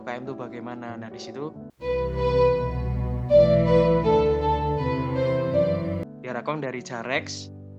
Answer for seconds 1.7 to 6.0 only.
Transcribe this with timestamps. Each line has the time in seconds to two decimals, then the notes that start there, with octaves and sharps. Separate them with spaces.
1.81 C2 C3 E3 B4
2.18 B4
2.55 C2 B2
3.30 B1 A2 E3 D5
3.67 B4
4.04 D2 D3 A4
4.41 A4
4.78 E2 C3 E3 B4
5.16 C5
5.53 G1 F#2 E3 D5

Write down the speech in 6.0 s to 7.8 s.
diharapkan dari Jarex